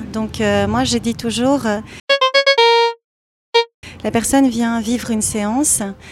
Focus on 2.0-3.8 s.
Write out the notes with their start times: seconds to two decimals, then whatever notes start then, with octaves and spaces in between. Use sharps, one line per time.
2.09 C#5
2.22 C5
2.35 C#5
2.47 C#5
2.58 A#4
3.55 A#4